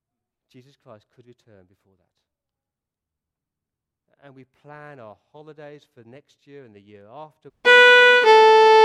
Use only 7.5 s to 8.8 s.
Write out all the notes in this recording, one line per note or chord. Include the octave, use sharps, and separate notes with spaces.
B4
A4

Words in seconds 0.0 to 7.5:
Jesus Christ could return before that. and we plan our holidays for next year and the year after.